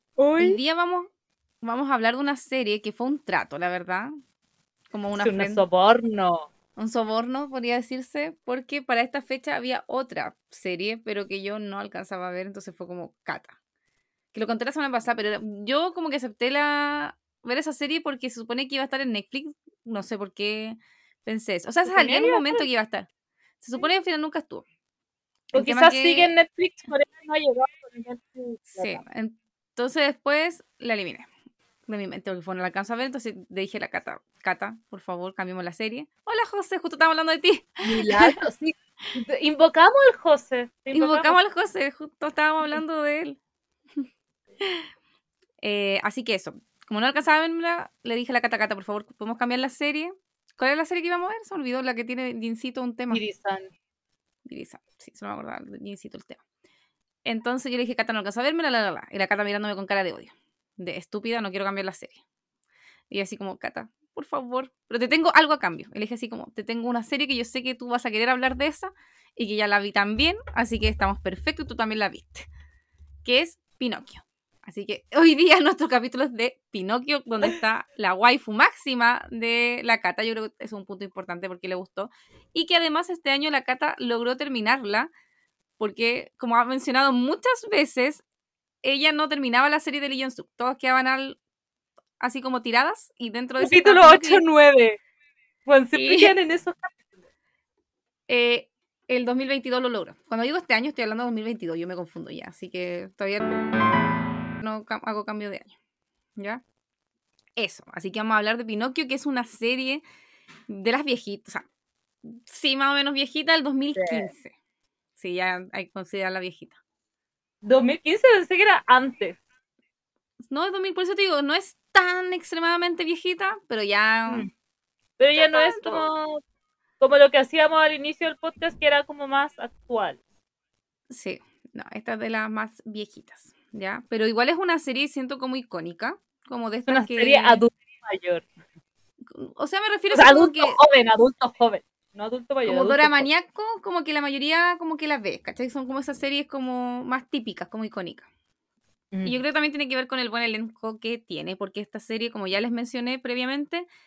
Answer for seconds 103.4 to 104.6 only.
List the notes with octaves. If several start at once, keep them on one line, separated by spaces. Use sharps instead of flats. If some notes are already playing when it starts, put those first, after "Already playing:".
Already playing: G2 F#3 A3
A3
A2
C6
E2 B5